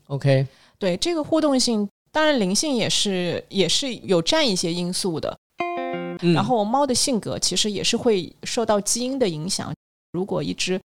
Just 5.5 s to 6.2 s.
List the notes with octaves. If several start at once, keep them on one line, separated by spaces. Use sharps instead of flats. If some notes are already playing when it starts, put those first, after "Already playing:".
F4
C4
F3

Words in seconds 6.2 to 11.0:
然后猫的性格其实也是会受到基因的影响。如果一只